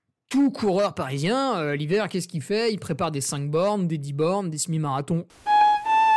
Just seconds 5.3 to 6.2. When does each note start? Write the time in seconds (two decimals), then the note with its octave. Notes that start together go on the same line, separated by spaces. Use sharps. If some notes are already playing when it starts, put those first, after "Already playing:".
5.47 G#5
5.86 A5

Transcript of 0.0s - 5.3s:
tout coureur parisien, euh, l'hiver, qu'est-ce qu'il fait? Il prépare des 5 bornes, des 10 bornes, des semi-marathons.